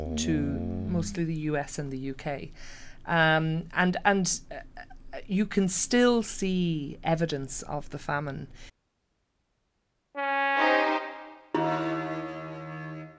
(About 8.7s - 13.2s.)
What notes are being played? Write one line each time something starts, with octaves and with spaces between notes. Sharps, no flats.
C#4
D#4 G4 C5
D#2 E4